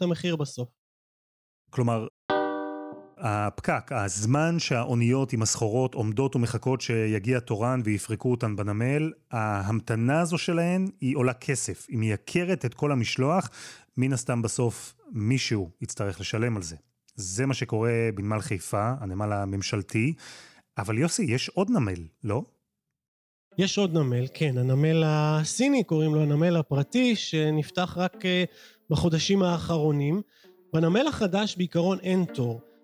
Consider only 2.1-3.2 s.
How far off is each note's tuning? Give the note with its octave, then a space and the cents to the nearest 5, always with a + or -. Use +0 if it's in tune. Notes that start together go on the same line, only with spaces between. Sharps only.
D4 +40 G4 -30 B4 -30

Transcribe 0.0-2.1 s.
המחיר בסוף. כלומר,